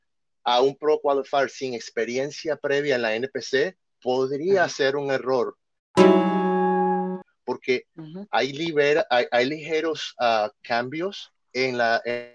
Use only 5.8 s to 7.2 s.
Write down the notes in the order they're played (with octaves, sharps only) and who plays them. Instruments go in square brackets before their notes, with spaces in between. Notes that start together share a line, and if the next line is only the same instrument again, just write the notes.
[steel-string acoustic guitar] F#3 [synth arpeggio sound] G3 D#4 E4 [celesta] F#4 [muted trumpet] G#5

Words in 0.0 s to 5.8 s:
a un Pro Qualifier sin experiencia previa en la NPC podría ser un error